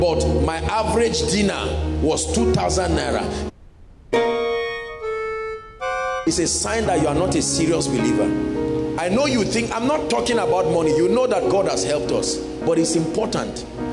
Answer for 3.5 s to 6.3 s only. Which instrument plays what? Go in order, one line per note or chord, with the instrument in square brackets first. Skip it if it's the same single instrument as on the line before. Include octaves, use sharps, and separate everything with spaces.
[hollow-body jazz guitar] A#4 F5 [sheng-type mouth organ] D#5 C#6
[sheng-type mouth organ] A4
C5 F#5 D6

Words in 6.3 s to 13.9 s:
It's a sign that you are not a serious believer. I know you think i'm not talking about money. You know that god has helped us but it's important